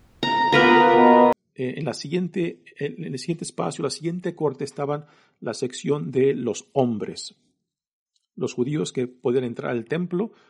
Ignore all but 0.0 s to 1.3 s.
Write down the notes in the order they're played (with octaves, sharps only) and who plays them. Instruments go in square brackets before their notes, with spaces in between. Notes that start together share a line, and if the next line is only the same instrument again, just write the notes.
[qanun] A#5
[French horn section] A#3 B3 F4 [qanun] A#4 B4 A#5
[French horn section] B2 B3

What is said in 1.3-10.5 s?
eh, en la siguiente, en el siguiente espacio, la siguiente corte estaban la sección de los hombres, los judíos que podían entrar al templo